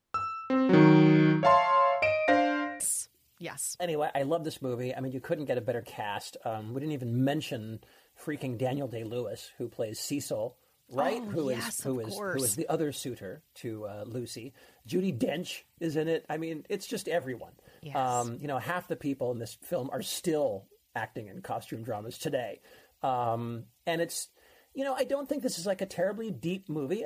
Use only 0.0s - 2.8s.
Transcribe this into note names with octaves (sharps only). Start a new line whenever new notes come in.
E6
C4
D#3 F#3
C#5 E5 F5 A5 C6
D#5 D7 E7
D4 C5 F5 A#6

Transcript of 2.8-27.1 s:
yes. Yes. Anyway, I love this movie. I mean, you couldn't get a better cast. Um, we didn't even mention freaking Daniel Day Lewis, who plays Cecil, right? Oh, Who is yes, who of is who is the other suitor to uh, Lucy. Judi Dench is in it. I mean, it's just everyone. Yes. Um, you know, half the people in this film are still acting in costume dramas today, um, and it's. You know, I don't think this is like a terribly deep movie.